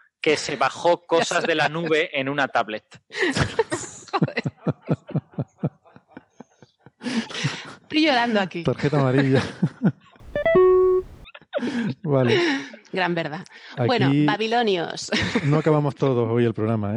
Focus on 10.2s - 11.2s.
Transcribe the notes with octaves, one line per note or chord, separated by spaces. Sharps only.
D5
E5
F#4